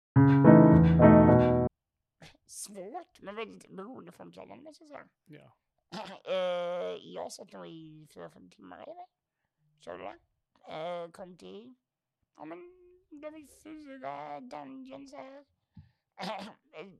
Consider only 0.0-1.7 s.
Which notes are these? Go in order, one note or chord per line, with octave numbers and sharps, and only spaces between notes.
C#3
E3 A3 D#4
E2
B2 A3 D#4
B2